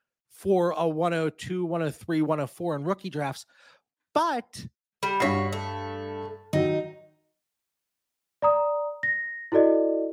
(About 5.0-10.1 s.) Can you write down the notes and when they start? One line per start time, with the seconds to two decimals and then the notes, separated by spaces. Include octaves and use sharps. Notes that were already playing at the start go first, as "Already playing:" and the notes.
5.03 G3
5.20 G2 F#4 C#5 B6 C7
5.53 A3
6.53 D#3 F#3 D#4
8.42 D5 A#5 D#6
9.03 A#6
9.52 E4 F#4 A4 D5 D#5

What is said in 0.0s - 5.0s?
for a 102, 103, 104 in rookie drafts. But